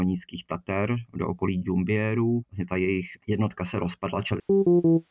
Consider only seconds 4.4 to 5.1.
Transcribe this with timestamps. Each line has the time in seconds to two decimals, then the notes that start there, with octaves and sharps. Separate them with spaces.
4.49 G3
4.66 F3
4.84 E3